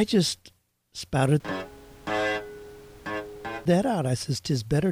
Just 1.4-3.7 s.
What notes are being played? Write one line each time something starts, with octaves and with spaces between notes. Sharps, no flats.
G#2
F#2
G#2
G#2
A2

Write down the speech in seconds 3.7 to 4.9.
that out. I says, "Tis better